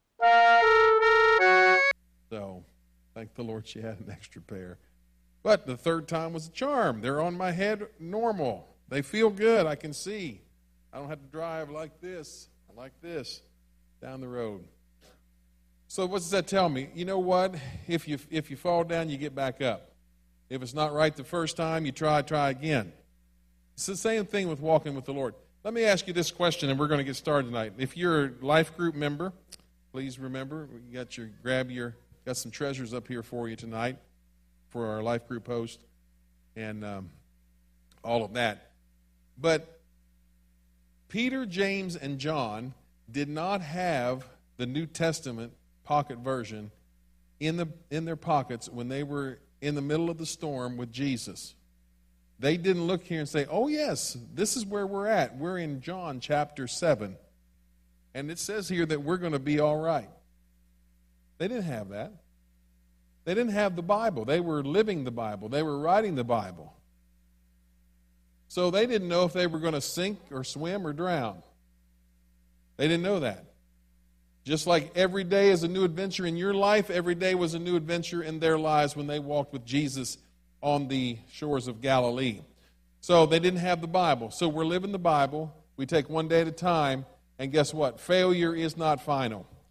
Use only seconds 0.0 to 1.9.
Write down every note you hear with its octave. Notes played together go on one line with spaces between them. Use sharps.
A#4 F5
A4
A4 A#4
F#4 C#5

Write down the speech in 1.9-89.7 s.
So Thank the Lord she had an extra pair. But the third time was a charm. They're on my head normal. They feel good. I can see. I don't have to drive like this, like this, down the road. So what does that tell me? You know what? If you if you fall down, you get back up. If it's not right the first time, you try, try again. It's the same thing with walking with the Lord. Let me ask you this question, and we're going to get started tonight. If you're a life group member, please remember we got your grab your Got some treasures up here for you tonight for our life group host and um, all of that. But Peter, James, and John did not have the New Testament pocket version in, the, in their pockets when they were in the middle of the storm with Jesus. They didn't look here and say, oh, yes, this is where we're at. We're in John chapter 7. And it says here that we're going to be all right. They didn't have that. They didn't have the Bible. They were living the Bible, they were writing the Bible. So they didn't know if they were going to sink or swim or drown. They didn't know that. Just like every day is a new adventure in your life, every day was a new adventure in their lives when they walked with Jesus on the shores of Galilee. So they didn't have the Bible. So we're living the Bible. We take one day at a time. And guess what? Failure is not final.